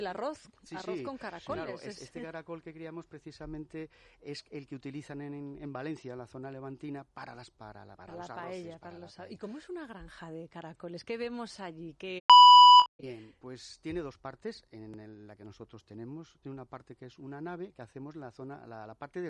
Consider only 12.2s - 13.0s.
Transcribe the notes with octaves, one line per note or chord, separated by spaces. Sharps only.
B5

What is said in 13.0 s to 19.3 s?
Bien, pues tiene dos partes en la que nosotros tenemos. Tiene una parte que es una nave que hacemos la zona, la, la parte de